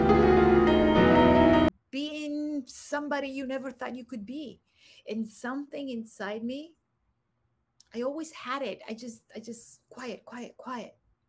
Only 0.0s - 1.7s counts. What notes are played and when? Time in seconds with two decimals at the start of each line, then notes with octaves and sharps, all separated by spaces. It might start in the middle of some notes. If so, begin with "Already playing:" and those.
Already playing: D2 C#3 E3 G#3 B3 F4 G4
0.09 G#4
0.22 F#4
0.37 F4
0.67 D#4
0.95 E2 B2 F#3 B3 D#4
1.10 E4
1.15 D#4
1.35 E4
1.53 D#4